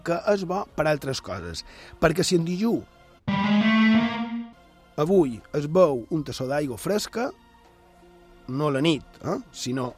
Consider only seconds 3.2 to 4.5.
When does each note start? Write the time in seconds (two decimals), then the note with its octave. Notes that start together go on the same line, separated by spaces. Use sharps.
3.28 G3
3.44 G#3
3.61 A3
3.95 A#3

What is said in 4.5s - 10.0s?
avui es beu un tassó d'aigua fresca, no la nit, eh? sinó